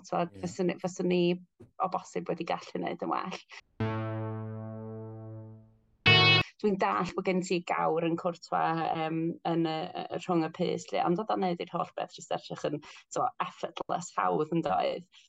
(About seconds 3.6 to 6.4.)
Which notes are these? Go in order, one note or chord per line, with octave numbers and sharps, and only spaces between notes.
A2
A2 D#3 F#4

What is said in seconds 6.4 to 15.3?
Dwi'n dall bod gen ti gawr yn cwrtwa um, yn y, rhwng y pys, lle, ond oedd o'n neud i'r holl beth jyst edrych yn so, effortless hawdd yn doedd.